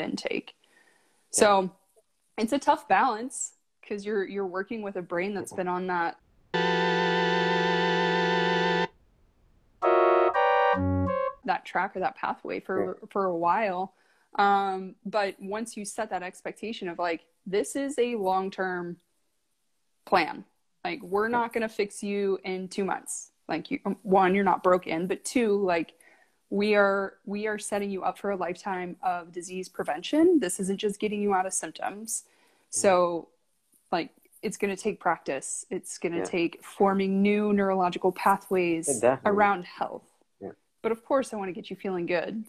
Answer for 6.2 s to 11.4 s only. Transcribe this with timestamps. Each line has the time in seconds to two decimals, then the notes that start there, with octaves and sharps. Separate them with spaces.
6.54 F3 F#4 G4 A4 B4 A5
9.83 F4 F#4 A#4 C#5 D#5 E5
10.34 B4 C#5 D5 G5 A#5
10.76 F#2 C#4
11.07 C5 C#5